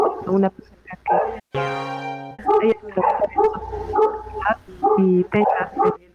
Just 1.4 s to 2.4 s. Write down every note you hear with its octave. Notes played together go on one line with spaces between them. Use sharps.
C#3 G#4 A#4 C5 F5 G5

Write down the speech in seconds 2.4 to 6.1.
haya y tengas